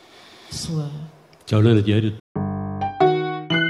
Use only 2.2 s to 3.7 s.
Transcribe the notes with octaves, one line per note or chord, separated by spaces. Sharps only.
G1
G5
D#3 F#4
E3 F#6 C7 F#7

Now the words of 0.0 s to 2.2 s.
So Jolene, het jy dit